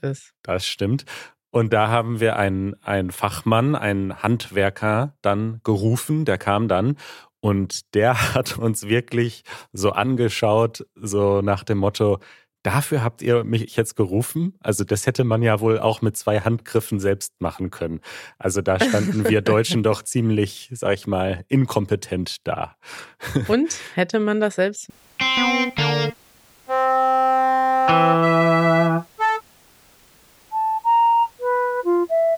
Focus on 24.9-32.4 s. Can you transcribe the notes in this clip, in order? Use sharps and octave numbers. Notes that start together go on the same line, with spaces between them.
C4
B3
D3 A#3
C4
E3
E5
A4
A5
A#5
B4
F4
E5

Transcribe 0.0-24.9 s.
ist. Das stimmt. Und da haben wir einen, einen Fachmann, einen Handwerker dann gerufen, der kam dann und der hat uns wirklich so angeschaut, so nach dem Motto, dafür habt ihr mich jetzt gerufen? Also das hätte man ja wohl auch mit zwei Handgriffen selbst machen können. Also da standen wir Deutschen doch ziemlich, sag ich mal, inkompetent da. Und hätte man das selbst